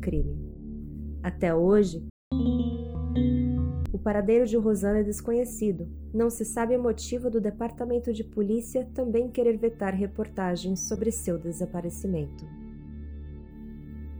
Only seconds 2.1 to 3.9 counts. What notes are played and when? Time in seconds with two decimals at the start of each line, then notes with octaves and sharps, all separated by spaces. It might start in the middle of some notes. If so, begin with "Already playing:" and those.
2.32 D#2 C4
2.39 A#3
2.46 B3
2.52 D#2
2.59 A#3
2.73 D#2
2.95 D#2
3.15 C#3 B3
3.37 C#3
3.58 E2